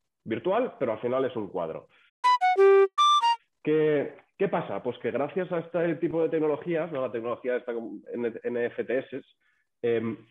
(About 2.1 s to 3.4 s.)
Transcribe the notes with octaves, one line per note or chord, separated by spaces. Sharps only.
B5
F#5
G4
D6
A#5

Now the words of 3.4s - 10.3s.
¿Qué, pasa? Pues que gracias a este tipo de tecnologías, ¿no? la tecnología de esta NFTs, em,